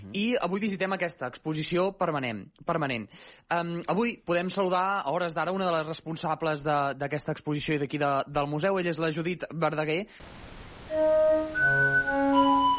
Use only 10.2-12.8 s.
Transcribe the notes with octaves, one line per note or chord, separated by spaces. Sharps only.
D#4 D#5
C#3 F#6
C#4
B5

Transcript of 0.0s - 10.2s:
-huh. i avui visitem aquesta exposició permanent permanent. Um, avui podem saludar a hores d'ara una de les responsables d'aquesta exposició i d'aquí de, del museu. Ella és la Judit Verdaguer.